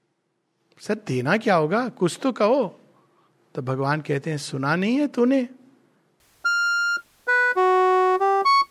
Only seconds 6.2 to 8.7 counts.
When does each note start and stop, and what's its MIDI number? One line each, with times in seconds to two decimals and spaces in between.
6.45 6.96 89
7.28 7.52 71
7.56 8.16 66
8.20 8.41 67
8.45 8.61 85